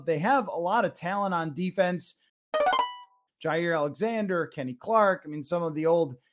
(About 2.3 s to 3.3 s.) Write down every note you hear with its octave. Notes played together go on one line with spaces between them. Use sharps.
D#5
D5
F#5
C6
B5